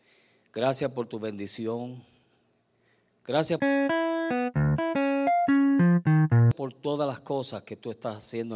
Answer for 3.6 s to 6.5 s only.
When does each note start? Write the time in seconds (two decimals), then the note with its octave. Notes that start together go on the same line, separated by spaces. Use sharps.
3.62 C#4
3.89 E4
4.31 B3
4.56 D2
4.78 E4
4.96 C#4
5.27 F5
5.49 C#4
5.79 F3
6.07 D#3
6.32 A#2